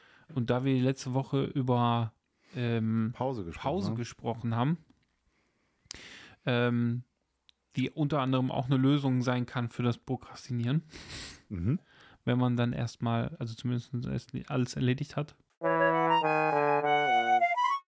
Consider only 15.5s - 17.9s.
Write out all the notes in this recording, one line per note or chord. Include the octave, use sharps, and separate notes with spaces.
E3 C#5
C#5
F#5
A#5
D#3 G#5
D3
D3 F#5
A#2
F5
B5
C6
C#6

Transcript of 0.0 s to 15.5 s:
Und da wir letzte Woche über ähm, Pause gesprochen. Pause ne? gesprochen haben, ähm, die unter anderem auch eine Lösung sein kann für das Prokrastinieren, Mhm. wenn man dann erstmal, also zumindest erst alles erledigt hat,